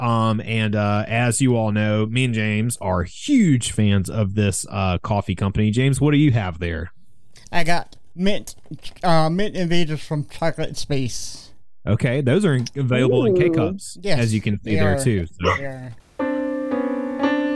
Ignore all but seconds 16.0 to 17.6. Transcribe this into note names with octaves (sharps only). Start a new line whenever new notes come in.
C4 D4
B3 C#4
C#4
C4 D4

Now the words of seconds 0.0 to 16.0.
Um, and uh, as you all know, me and James are huge fans of this uh, coffee company. James, what do you have there? I got mint, uh, mint invaders from Chocolate Space. Okay, those are available in K cups, Yes, as you can see there are. too.